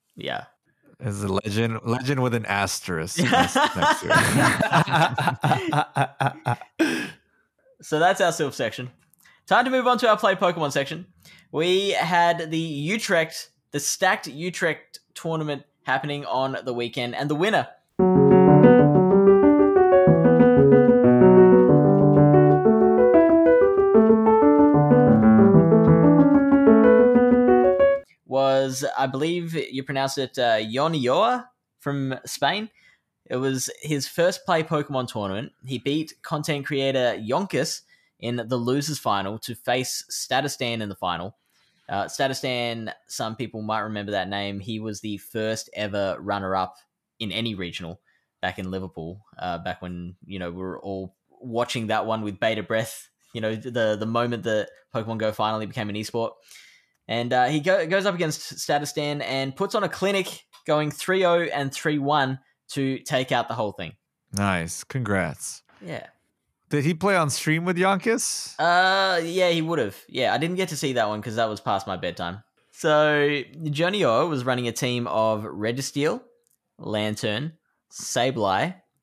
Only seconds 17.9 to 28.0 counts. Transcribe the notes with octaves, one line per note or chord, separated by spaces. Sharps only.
F#3
C#3
F#3
D3
B3
D3
F#3
G3
G4
D4
G4
F#4
C#5
E3
B3
B3
C#3
B3
B3
B2
F#3
F#4
B3
D3
G3
D3
D3
F#4
F#4
A3
F#4
B4
E4
E4
B4
G4
G4
A3
A3
A4
D4
D4
D3
B3
A2
A2
G3
E3
A3
E3
D4
C#4
C#4
C#4
A3
B4
B3
B3
B3
F#4
C#5
C#5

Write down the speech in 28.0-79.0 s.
was, I believe you pronounce it, uh, Yonioa from Spain. It was his first play Pokemon tournament. He beat content creator Yonkis in the losers final to face Statistan in the final. Uh, Statistan, some people might remember that name. He was the first ever runner up in any regional back in Liverpool, uh, back when you know we were all watching that one with bated breath. You know, the the moment that Pokemon Go finally became an esport, and uh, he go, goes up against Statistan and puts on a clinic, going 3-0 and 3-1 to take out the whole thing. Nice, congrats. Yeah. Did he play on stream with Yonkis? Uh, yeah, he would have. Yeah, I didn't get to see that one because that was past my bedtime. So Johnny O was running a team of Registeel, Lanturn, Sableye,